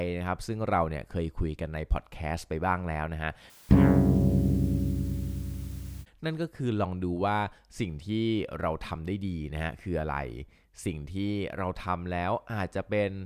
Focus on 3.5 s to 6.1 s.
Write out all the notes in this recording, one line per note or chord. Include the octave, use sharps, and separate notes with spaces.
C2 F#2 C#3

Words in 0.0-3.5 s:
นะครับ ซึ่งเราเนี่ยเคยคุยกันในพอดแคสต์ไปบ้างแล้วนะฮะ